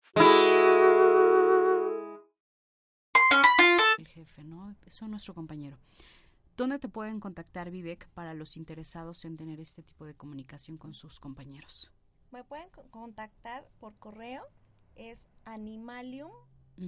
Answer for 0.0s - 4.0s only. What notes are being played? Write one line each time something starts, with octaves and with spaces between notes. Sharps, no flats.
G#3 E4 F#4 A4
C6
C#4
B5
F4
A4